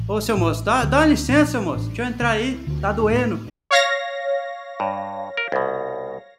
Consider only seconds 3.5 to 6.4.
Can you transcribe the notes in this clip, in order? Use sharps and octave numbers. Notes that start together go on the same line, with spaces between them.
C#5 F5 A#6
G2
A#4
C2 B2